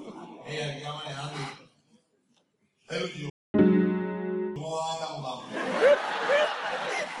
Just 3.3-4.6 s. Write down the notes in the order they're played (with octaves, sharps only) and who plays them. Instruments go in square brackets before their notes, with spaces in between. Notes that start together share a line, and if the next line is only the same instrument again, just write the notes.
[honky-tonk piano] F#3 G#3